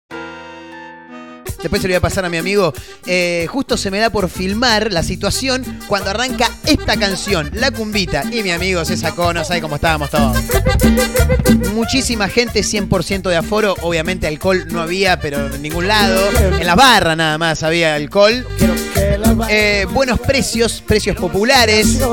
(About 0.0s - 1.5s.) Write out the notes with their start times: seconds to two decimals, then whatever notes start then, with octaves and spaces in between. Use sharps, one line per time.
0.11 E2 E4 A#4 C5 G#5 A#5
0.72 A5
1.08 B3 D#5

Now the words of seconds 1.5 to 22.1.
después se lo voy a pasar a mi amigo. eh, justo se me da por filmar la situación cuando arranca esta canción, La Cumbita. Y mi amigo se sacó, no sabe cómo estábamos todos. Muchísima gente, 100% de aforo. Obviamente alcohol no había, pero en ningún lado. En la barra nada más había alcohol. Eh, buenos precios, precios populares.